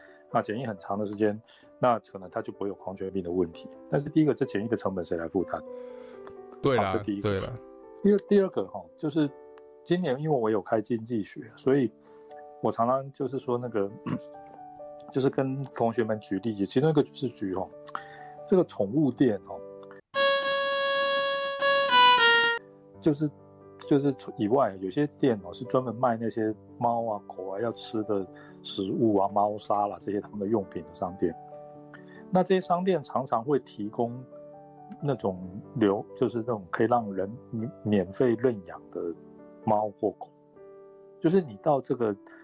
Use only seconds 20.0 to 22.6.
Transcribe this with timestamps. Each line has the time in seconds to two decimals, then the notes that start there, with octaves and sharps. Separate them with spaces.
20.16 C#5
20.45 C#5
21.61 C#5
21.91 B4
22.20 A#4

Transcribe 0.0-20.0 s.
啊检疫很长的时间，那可能他就不会有狂犬病的问题。但是第一个，这检疫的成本谁来负担？对啊，这第一个。对了，第二第二个哈，就是今年因为我有开经济学，所以我常常就是说那个，就是跟同学们举例子，其中一个就是举哦，这个宠物店哦，